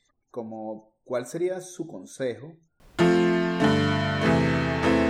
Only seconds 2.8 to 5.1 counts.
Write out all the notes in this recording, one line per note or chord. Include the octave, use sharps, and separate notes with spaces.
F3 A3 C4 F4
G2 D3 A3
E2 C3 E3 A3
E2 E3 A3 C4 E4